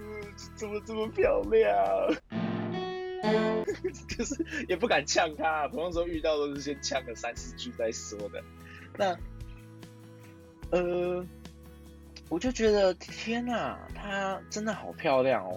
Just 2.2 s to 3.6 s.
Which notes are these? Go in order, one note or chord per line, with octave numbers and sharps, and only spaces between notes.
A2 F3
F#4
F2 F3 A3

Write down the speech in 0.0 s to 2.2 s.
怎么这么漂亮？